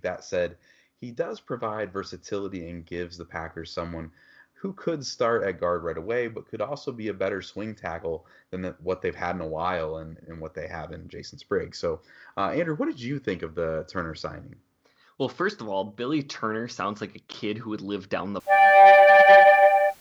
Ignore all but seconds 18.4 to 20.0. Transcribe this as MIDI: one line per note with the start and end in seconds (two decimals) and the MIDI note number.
18.48 19.87 74
18.48 19.87 79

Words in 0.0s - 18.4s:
That said, he does provide versatility and gives the Packers someone who could start at guard right away, but could also be a better swing tackle than the, what they've had in a while and, and what they have in Jason Spriggs. So, uh, Andrew, what did you think of the Turner signing? Well, first of all, Billy Turner sounds like a kid who would live down the